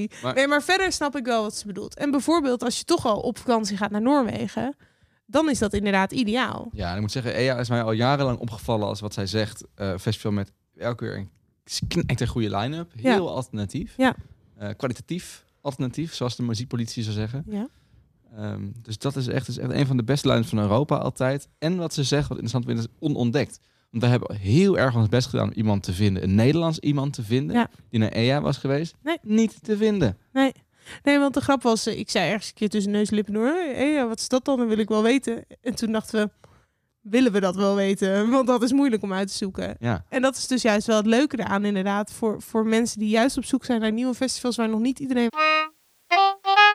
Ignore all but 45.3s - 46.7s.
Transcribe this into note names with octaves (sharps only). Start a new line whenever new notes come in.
D#4
F4
G4
G4
G#4